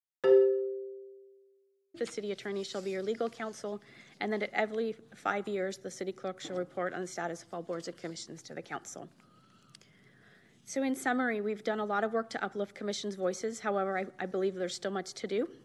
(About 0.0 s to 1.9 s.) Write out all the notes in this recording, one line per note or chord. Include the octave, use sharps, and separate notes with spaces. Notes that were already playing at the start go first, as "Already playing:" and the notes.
G4 C5